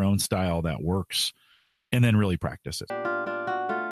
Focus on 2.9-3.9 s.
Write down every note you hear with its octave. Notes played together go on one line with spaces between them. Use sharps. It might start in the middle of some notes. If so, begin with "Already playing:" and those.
Already playing: A#2 B3 D4 G4
F4
D4 F4
F#4
A3 F4